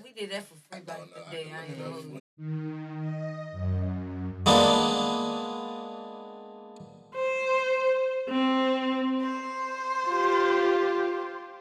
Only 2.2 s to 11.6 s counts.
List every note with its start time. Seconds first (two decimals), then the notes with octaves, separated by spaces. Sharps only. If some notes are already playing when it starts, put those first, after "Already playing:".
2.37 D#3
2.98 D#5
3.52 F#2
4.46 G#3 A#3 B3 D4
7.15 C5
8.29 C4
9.21 C5
10.09 F4 G4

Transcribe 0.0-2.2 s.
we did that for free back don't in the day. I ain't gonna hold you.